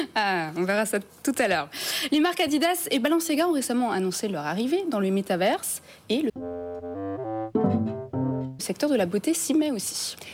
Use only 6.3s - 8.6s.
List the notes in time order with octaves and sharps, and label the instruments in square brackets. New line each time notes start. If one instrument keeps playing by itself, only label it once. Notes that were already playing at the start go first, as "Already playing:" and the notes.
[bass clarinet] F2 [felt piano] C4
[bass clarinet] F2
G2
C3
A2
[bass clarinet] D3 [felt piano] A3
[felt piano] G2
A2
[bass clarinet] C3
[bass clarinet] F2 [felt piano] C3
[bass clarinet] G2
F2